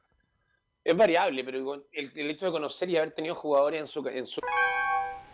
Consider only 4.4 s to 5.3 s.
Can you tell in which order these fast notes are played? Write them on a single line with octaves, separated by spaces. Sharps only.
B4 G#5 C#6 G5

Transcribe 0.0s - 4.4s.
Es variable, pero el, hecho de conocer y haber tenido jugadores en su, en su